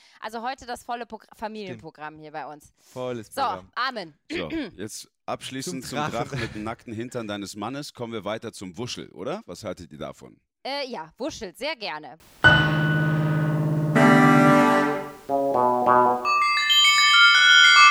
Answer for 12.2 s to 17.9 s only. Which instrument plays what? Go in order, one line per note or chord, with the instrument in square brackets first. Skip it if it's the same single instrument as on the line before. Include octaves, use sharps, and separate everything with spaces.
[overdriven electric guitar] C#2 D#3 [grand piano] F#6
[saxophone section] D3 G3 [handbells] A3 B3 B6
[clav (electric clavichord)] C#3
B2
B2
[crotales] D6
C7
A6
G7
C#7
A6
F6
F#6
G7
C7
D6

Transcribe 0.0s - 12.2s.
Also heute das volle Progr Familienprogramm hier bei uns. Volles So, Programm. Amen. So, jetzt abschließend Zum zum Drachen. Drachen. mit dem nackten Hintern deines Mannes kommen wir weiter zum Wuschel, oder? Was haltet ihr davon? Äh, ja, wuschelt sehr gerne.